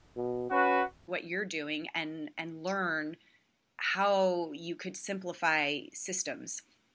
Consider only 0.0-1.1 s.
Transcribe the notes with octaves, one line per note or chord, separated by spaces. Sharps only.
B2
C#4 F#4 B4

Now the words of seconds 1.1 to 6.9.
what you're doing and, and learn how you could simplify systems?